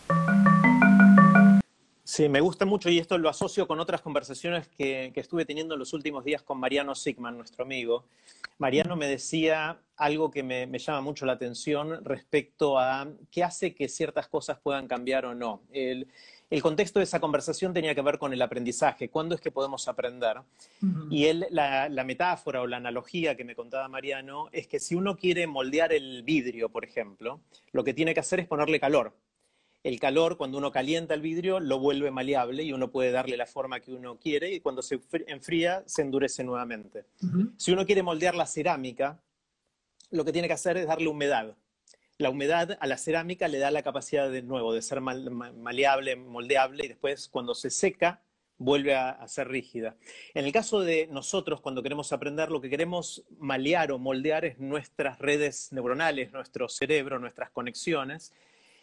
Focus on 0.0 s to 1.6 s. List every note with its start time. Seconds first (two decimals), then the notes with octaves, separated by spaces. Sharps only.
0.10 E3
0.28 G3
0.46 E3
0.64 B3
0.82 G3
1.00 G3
1.17 E3
1.35 G3